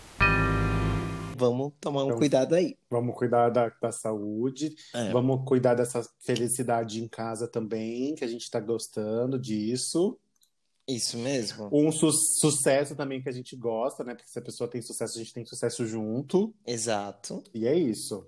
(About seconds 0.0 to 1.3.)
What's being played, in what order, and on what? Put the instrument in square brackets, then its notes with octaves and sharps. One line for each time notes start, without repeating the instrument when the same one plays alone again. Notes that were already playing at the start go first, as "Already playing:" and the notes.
[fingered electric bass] G#1 [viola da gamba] E3 C4 F4 [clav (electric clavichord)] G3 D#5